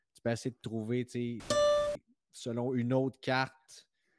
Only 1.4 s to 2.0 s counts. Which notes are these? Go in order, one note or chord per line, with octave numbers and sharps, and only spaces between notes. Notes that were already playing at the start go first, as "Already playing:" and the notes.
D5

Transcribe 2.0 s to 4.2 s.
selon une autre carte,